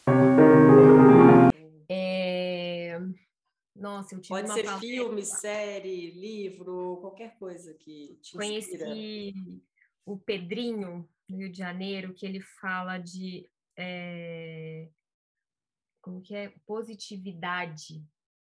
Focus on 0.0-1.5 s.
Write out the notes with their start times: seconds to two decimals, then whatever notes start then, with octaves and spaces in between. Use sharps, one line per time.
0.07 C3 C#5
0.22 C3
0.38 D#3 A#4
0.53 C3
0.68 C3 G#4
0.78 C5
0.83 C3
0.89 A#4
0.98 C3 G#4
1.09 A#3
1.13 F3
1.19 C#4
1.28 C3 F4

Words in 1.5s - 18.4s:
É... Nossa, eu tive Pode ser filme, série, livro, qualquer coisa que te Conheci inspira. o Pedrinho, no Rio de Janeiro, que ele fala de... É... Como que é? Positividade